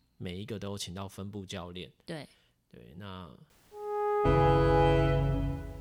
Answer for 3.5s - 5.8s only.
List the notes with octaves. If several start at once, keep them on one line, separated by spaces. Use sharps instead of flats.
G#4
G1 D#2 C#3 E3 C#4